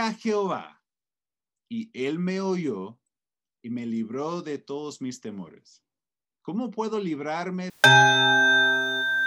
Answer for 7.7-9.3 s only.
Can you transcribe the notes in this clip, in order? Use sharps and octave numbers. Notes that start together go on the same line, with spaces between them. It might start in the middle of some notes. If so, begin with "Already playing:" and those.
C3 G#5 G6